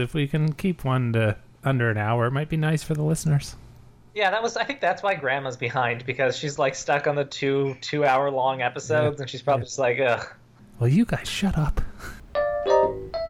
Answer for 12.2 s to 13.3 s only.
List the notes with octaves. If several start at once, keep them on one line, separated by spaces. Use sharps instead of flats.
D5 F5
G4 C5 D5 D#5 A#5
G#1
E5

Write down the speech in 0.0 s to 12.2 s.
If we can keep one to under an hour, it might be nice for the listeners. Yeah, that was. I think that's why Grandma's behind because she's like stuck on the two two-hour long episodes, and she's probably just like, ugh. Well, you guys shut up.